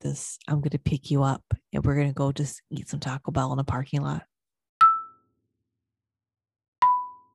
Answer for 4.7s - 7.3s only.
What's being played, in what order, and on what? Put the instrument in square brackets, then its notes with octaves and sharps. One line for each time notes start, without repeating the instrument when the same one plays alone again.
[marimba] E6
B5